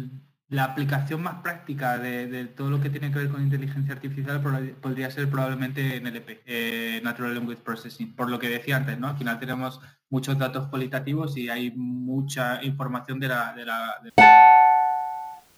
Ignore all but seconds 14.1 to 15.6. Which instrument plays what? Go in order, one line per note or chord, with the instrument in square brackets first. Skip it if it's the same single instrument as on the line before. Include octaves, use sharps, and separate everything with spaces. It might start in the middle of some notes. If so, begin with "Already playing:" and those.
[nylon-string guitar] F#5 A5